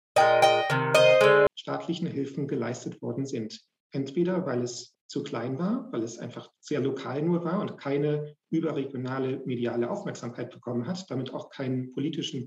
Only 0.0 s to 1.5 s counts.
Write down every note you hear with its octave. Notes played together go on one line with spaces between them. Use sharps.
A#2 G#3 D#5 G5
D#5 G5
C3 D#3
C5 D#5
D3 G#3